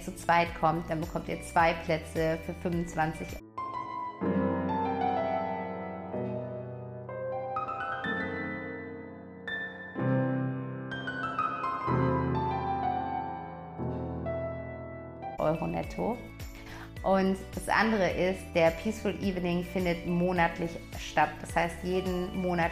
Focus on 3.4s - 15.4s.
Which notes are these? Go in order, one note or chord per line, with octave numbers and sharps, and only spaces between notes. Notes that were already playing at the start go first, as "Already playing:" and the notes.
Already playing: A2
C6
B5
F#2 E3 G3 C4
A5
G5
F#5
E5
B2 G3 B3 D#5
C5
G5
D#6
E6
F#6
G6
F#2 D#3 A3 C4 A6
B6
B6
A6
C3 E3 G3 C4
G6
F#6
E6
D#6
C6
C6
E2 C3 F#3 A3 C4 B5
A5
G5
G5
F#5
E2 B2 A3 C4
E5
G5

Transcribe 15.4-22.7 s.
Euro netto. Und das andere ist, der Peaceful Evening findet monatlich statt. Das heißt, jeden Monat